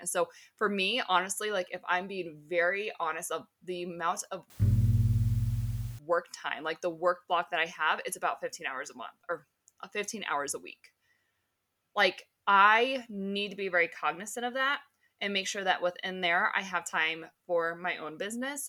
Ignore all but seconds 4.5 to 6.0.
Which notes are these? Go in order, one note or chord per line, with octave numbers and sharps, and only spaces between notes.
G1 G2 A#2